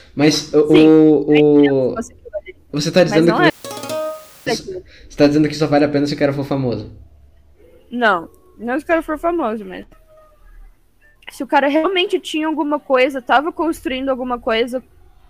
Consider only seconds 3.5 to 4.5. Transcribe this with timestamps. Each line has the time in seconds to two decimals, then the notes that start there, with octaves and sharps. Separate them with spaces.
3.64 C#5
3.71 G#4
3.77 D4
3.83 C#4
3.89 D#4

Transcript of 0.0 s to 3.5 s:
Mas o. Sim, o, o-. Você tá dizendo que.